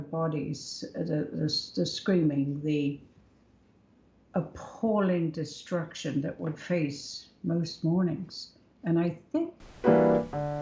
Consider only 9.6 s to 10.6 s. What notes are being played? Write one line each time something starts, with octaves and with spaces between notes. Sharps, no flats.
E3 G3 A#3 D4 F#4 B4
D3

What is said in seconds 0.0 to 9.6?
of bodies, the, the, the screaming, the appalling destruction that would face most mornings. And I think